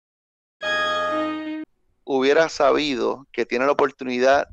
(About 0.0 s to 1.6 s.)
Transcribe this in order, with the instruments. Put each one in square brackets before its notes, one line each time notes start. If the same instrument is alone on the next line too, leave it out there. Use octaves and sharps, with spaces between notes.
[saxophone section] F2 G#4 D#5 [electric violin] G#6
[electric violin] D#4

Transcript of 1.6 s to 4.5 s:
hubiera sabido que tiene la oportunidad